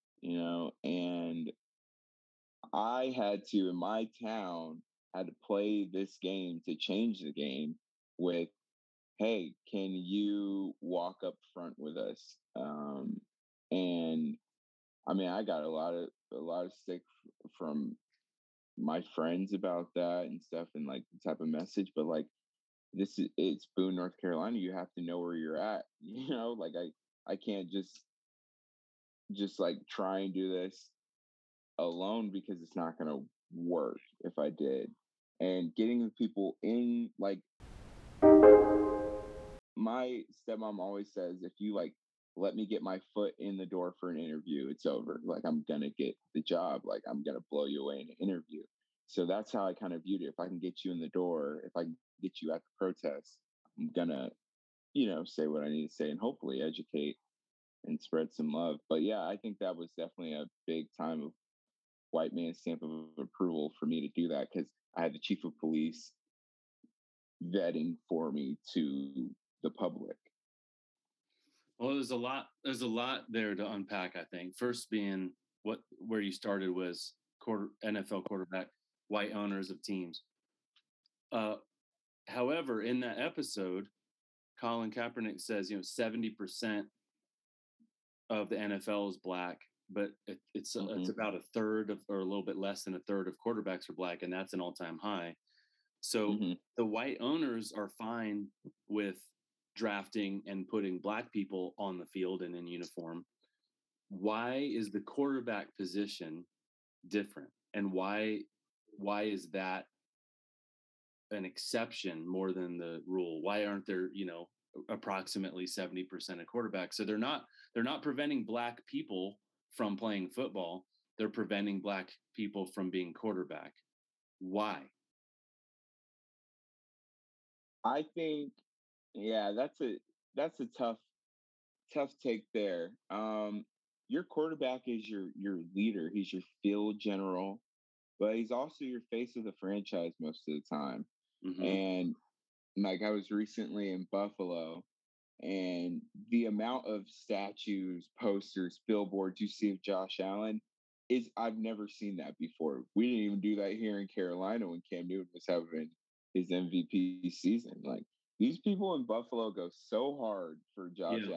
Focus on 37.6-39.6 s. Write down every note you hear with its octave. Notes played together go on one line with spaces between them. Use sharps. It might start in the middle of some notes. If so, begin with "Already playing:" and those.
D#4 G4
G#4 C5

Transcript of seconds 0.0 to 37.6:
you know, and I had to in my town had to play this game to change the game with hey can you walk up front with us um, and i mean i got a lot of a lot of stick from my friends about that and stuff and like the type of message but like this is it's boone north carolina you have to know where you're at you know? Like i i can't just just like try and do this alone because it's not going to work if i did. And getting the people in like